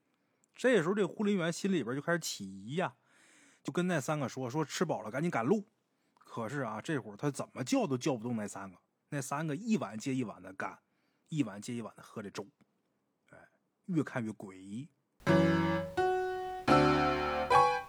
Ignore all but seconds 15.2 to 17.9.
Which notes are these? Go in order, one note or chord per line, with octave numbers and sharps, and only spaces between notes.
F#2 E3
F#4
D2 C4 D4 F#4 E6
B4 G5 G#5 C#6